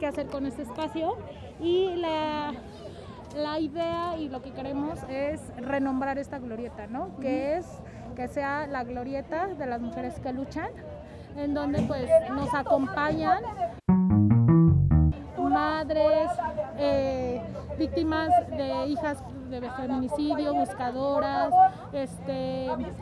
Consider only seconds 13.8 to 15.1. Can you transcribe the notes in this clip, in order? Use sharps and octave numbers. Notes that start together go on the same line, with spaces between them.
F#3
G#2
A#2
E3
F#1
D#2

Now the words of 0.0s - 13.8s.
qué hacer con este espacio y la, la idea y lo que queremos es renombrar esta glorieta, ¿no? Que es que sea la glorieta de las mujeres que luchan, en donde pues nos acompañan